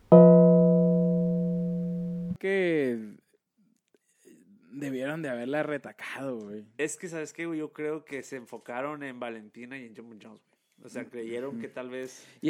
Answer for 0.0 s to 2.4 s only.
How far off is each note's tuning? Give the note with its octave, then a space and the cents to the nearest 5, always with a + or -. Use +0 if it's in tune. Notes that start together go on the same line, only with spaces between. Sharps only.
F3 +0 B4 +0 D#5 +35